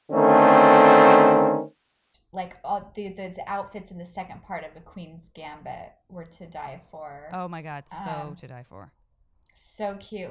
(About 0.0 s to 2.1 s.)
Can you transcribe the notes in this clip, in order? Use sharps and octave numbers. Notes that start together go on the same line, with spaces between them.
D3 D#3 A3 C4 C#4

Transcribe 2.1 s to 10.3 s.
Like all the, the outfits in the second part of the Queen's Gambit were to die for. Oh my God. So Um, to die for. So cute.